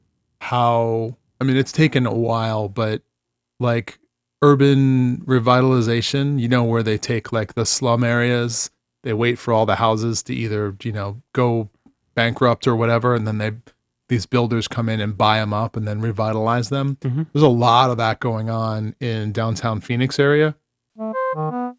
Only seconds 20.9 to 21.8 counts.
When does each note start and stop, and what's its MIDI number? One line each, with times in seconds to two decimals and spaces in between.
20.98 21.13 57
21.14 21.32 72
21.35 21.49 51
21.51 21.67 59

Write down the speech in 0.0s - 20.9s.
how I mean it's taken a while, but like urban revitalization, you know, where they take like the slum areas, they wait for all the houses to either, you know, go bankrupt or whatever, and then they these builders come in and buy them up and then revitalize them. Mm-hmm. There's a lot of that going on in downtown Phoenix area.